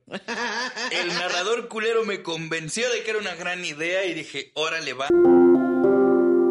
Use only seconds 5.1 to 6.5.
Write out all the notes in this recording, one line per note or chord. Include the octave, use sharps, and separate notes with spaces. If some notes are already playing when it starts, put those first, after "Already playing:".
Already playing: F4
C4
F4
G3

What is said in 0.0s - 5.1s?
El narrador culero me convenció de que era una gran idea y dije, órale va,